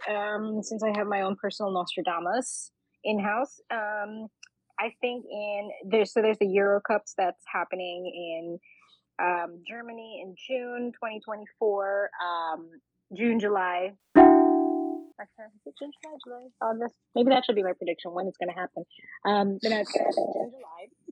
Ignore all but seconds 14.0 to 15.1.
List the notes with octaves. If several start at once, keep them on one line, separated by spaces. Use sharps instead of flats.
D4 E4 F#4 E5 F#5 G5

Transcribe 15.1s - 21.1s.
Actually, is June, July, July, August? Maybe that should be my prediction when it's going to happen. Um, then it's going to happen June,